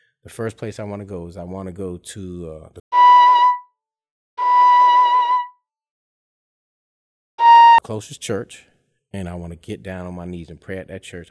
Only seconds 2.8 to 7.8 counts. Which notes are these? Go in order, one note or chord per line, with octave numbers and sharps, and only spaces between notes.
B5
B5
A#5